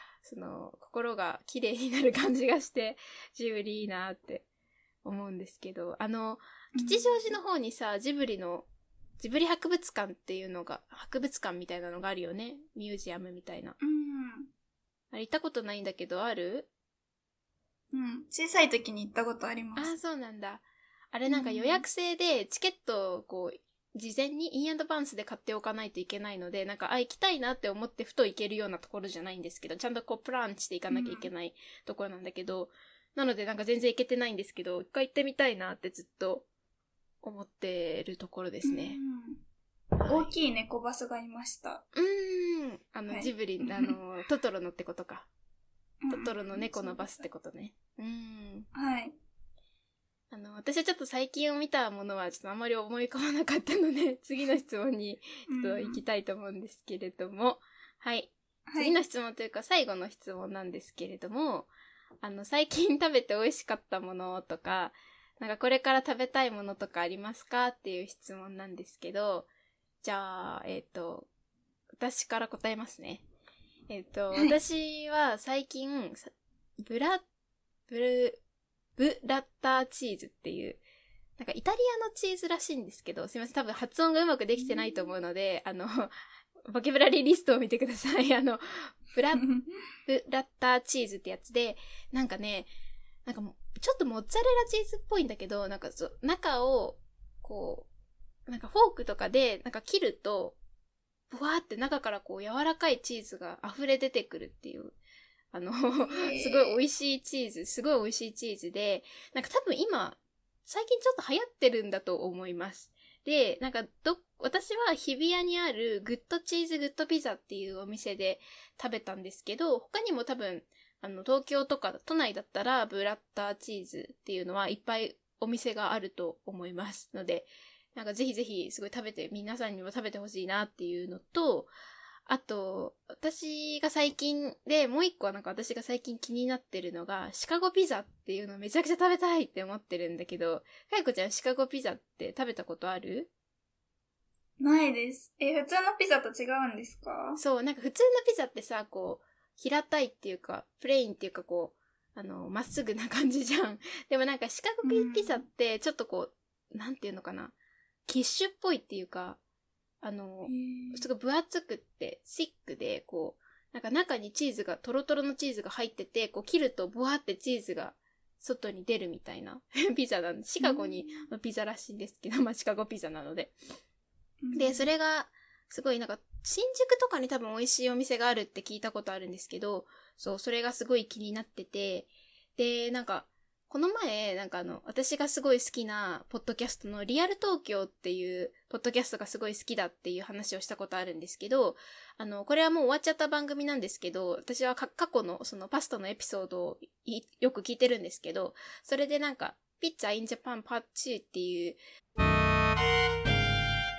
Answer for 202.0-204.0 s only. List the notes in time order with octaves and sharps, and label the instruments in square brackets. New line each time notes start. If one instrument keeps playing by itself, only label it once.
[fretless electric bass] B1 F#2 D#3 [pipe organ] A3 D#5
[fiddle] A#4 [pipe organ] F#5 C6
[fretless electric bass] G1 G#2 C#3 [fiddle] F5 [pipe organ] G5